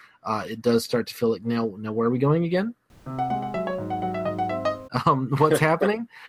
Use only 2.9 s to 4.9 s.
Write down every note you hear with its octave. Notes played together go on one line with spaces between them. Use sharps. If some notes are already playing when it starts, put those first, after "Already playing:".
C3
F#5
G#3 F#5
F#5
F#3 E5
C#5
G#2
F#5
F#3 F#5
E5
G#2 D#5
F#5
C4 E5
D#5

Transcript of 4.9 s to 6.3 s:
Um, what's happening?